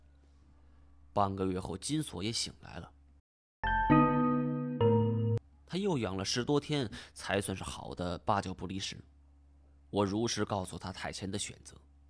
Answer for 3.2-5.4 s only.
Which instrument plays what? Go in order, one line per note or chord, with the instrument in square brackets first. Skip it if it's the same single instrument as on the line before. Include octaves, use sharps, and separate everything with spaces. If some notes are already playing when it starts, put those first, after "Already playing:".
[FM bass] F1 [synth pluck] A5 G6
[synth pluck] D3 D#4 D#6 [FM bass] B3
[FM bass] A2 [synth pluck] A#4